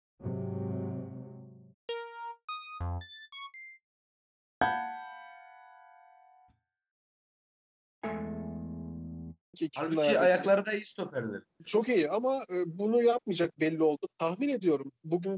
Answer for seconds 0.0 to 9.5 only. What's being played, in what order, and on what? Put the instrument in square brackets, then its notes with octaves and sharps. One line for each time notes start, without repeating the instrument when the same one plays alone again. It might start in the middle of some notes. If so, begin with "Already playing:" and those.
[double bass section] G#2 C3 F#3
[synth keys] A#4
D#6
F2
A6
C#6
C7
[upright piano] F5 F#5 A5 B5 G6 G#6
[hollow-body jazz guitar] E2 G#3 A3 A4 E5 G#5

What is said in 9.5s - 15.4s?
ki ikisinin Halbuki ayakları da iyi stoperdir. Çok iyi ama e, bunu yapmayacak belli oldu. Tahmin ediyorum. Bugün